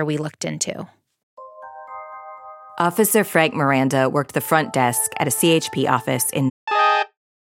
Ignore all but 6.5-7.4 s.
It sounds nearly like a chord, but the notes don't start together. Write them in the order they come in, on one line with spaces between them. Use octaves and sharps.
A5 G#4 D#5 G5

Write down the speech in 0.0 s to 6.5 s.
we looked into. Officer Frank Miranda worked the front desk at a CHP office in